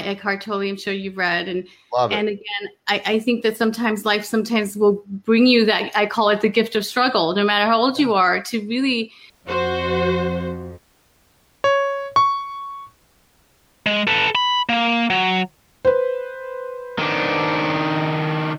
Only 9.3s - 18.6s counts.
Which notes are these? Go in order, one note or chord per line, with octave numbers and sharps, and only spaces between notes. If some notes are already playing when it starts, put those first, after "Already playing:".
F2 F#4 C5
C#5
C#6
G#3
A4 B4
B5
A#3
F#3
B4 C5
D#3 D4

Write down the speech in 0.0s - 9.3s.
Eckhart Tolle. I'm sure you've read, and and again, I, I think that sometimes life sometimes will bring you that I call it the gift of struggle, no matter how old you are, to really